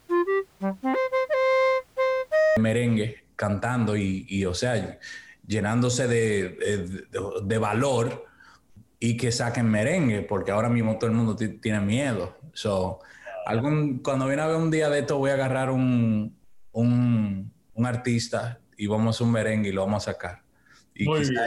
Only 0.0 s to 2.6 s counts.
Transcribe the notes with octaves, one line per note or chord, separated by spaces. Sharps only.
F4
G4
G3
C4
C5
C5
D#5
C5
C5
D#5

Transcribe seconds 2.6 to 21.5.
merengue cantando y, y, o sea, llenándose de, de, de, valor y que saquen merengue, porque ahora mismo todo el mundo tiene miedo. So, algún, cuando viene a ver un día de esto, voy a agarrar un, un, un artista y vamos a un merengue y lo vamos a sacar. Y quizá,